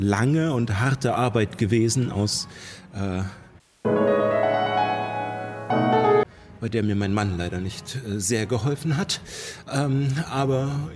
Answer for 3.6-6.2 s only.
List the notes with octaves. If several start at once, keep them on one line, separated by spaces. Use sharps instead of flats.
A2 G#3 D#4 B4
C#5
D#5
D#5
E5
F#5
F#5
F#5
G#5
B2 A3 D#4 F#5
A4
G#4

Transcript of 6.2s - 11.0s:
bei der mir mein Mann leider nicht äh, sehr geholfen hat. Ähm, aber